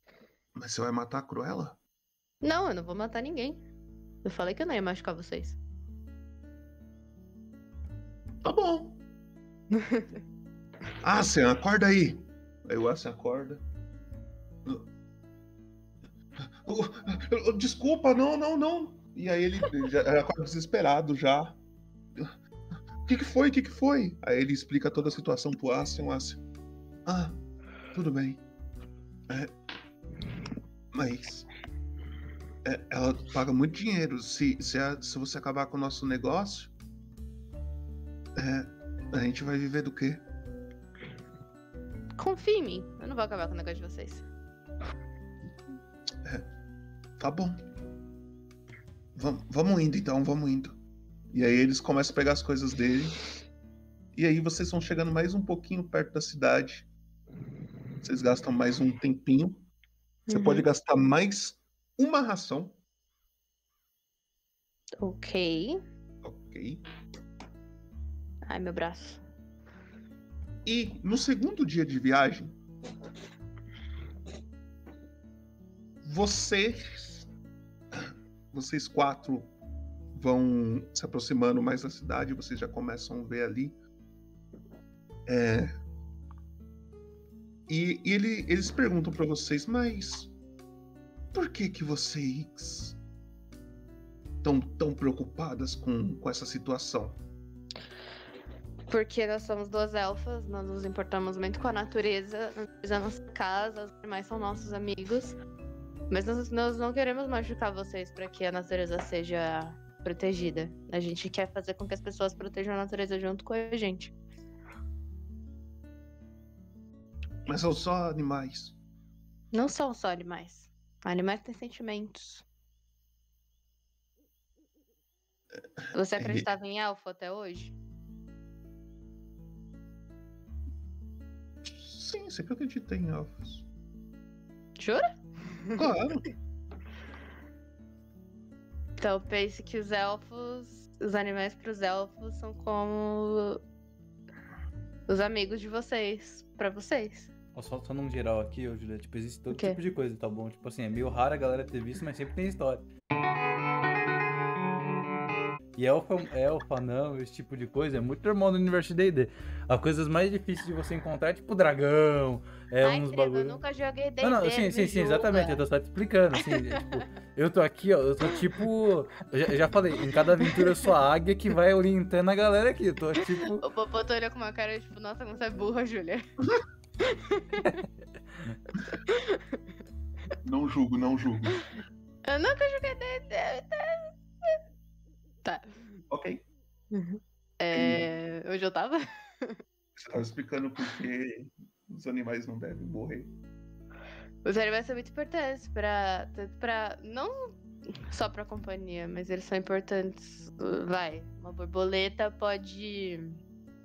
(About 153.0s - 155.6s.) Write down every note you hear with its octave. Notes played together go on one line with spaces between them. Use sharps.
D3
F#4
B3 G#4
D3 A4
D3 F#4
G#4
D3 F#4
G#4
D3
F#3
D3
D3
D3 G#4